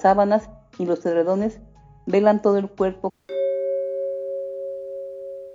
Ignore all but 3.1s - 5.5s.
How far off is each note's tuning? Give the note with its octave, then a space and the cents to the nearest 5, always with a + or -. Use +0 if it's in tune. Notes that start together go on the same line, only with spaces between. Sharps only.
G4 -15 C#5 -25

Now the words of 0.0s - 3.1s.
sábanas y los edredones velan todo el cuerpo